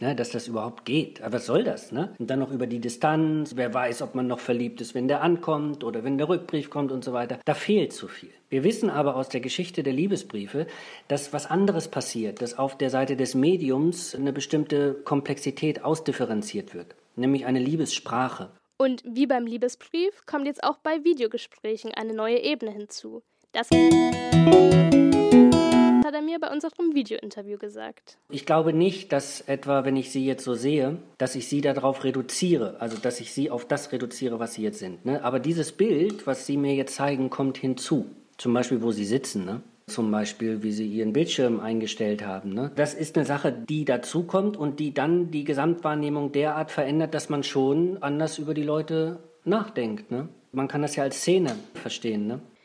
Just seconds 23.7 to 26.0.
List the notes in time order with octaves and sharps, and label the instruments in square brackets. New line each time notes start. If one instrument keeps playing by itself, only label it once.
[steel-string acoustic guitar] B3 [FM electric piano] E4
[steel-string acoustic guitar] B3
B3
E3
[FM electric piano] E4
[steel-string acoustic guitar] C#4 [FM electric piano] F#4
[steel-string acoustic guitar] E3
[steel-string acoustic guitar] E3 [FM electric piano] C#4
[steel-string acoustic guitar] G#4
[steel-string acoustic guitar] B2 [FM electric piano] B3
[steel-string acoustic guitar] E4
B2